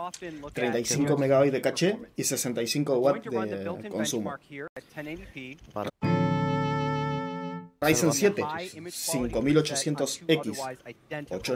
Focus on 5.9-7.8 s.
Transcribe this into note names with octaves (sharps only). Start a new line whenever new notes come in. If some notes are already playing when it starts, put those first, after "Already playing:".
D2 A2 E3 F3 C4 A4 C#5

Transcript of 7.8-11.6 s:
Ryzen hacer 7, 5800X, 8